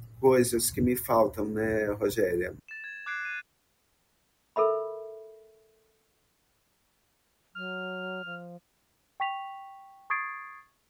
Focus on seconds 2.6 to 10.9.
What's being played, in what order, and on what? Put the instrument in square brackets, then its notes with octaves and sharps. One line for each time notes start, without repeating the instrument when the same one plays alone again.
[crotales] A6 E7
G#6
D6 F#6 G#6 C7 D7 E7
D#7
[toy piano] A4 A#4 E5 B5
[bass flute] F#3 [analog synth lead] F6
[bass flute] F3
[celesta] G5 C#6 B6 F7
C#6 D#6 G#6 A6 C7 D7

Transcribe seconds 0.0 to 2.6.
coisas que me faltam, né, Rogéria?